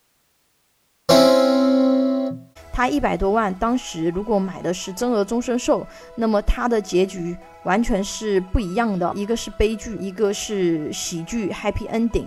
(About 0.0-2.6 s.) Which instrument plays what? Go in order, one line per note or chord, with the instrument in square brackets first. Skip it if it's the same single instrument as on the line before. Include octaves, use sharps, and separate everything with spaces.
[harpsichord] C4 C#4 E4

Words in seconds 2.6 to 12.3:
他一百多万当时如果买的是增额终身寿，那么他的结局完全是不一样的，一个是悲剧，一个是喜剧，Happy Ending。